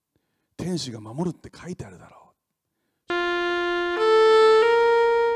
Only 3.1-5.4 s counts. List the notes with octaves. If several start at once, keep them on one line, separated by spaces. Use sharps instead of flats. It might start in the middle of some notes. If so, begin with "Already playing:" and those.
Already playing: F4
A4
A#4